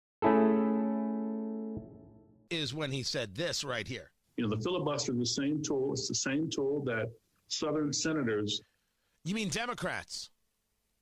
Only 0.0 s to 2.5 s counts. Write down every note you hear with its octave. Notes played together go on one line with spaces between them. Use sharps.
A3 C#4 E4 G#4 A4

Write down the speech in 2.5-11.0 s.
is when he said this right here. You know, the filibuster is the same tool. It's the same tool that Southern senators. You mean Democrats?